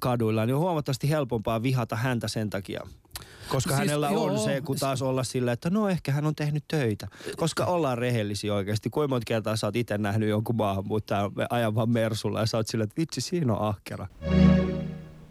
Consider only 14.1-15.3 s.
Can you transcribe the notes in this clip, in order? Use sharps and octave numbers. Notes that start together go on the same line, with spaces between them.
D#2 D#3 F#3 C#5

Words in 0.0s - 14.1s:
kaduilla. Niin on huomattavasti helpompaa vihata häntä sen takia. Koska Siis hänellä joo, on se, kun taas olla sillä, että no ehkä hän on tehnyt töitä. Koska ollaan rehellisiä oikeasti. Kuinka monta kertaa sä oot itse nähnyt jonkun maahanmuuttajan ajavan Mersulla ja sä oot sillä, että vitsi siinä on ahkera